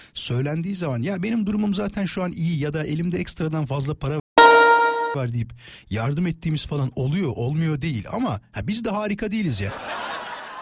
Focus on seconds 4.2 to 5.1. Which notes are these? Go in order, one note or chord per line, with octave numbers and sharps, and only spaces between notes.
A#4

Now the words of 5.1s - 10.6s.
var deyip yardım ettiğimiz falan oluyor olmuyor değil ama ha, biz de harika değiliz ya.